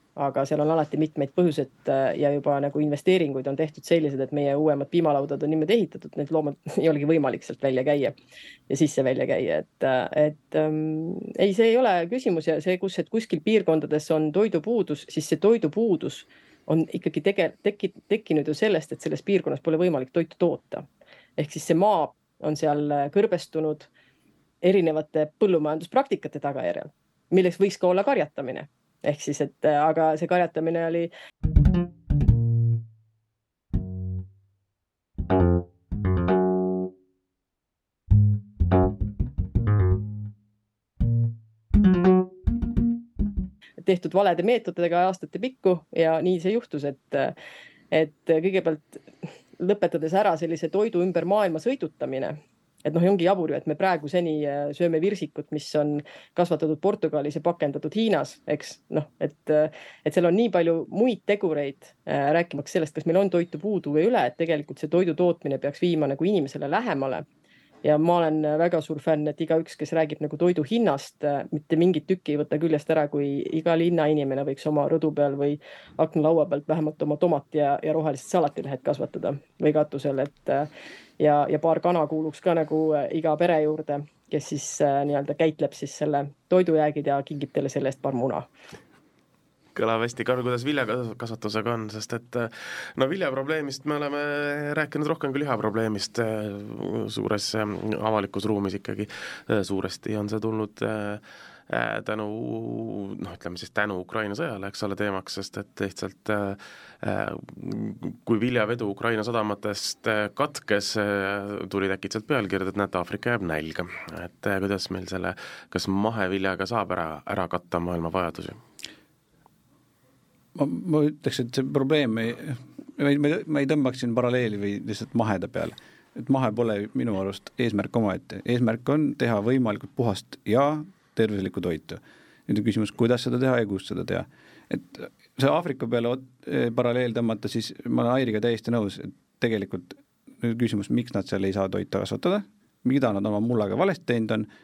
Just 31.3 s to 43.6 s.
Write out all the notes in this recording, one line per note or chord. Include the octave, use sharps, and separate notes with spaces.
D#3
D3
F#3
F3
D3
G#2
A#2
F#2
F2
F#2
F2
G#2
F#2
F2
F#2
G#2
F2
F#2
G#2
G#2
B2
F#2
A#2
G#2
F#2
G#2
A#2
G#3
F#3
F3
F#3
A#3
A#3
A#3
G#3
F#3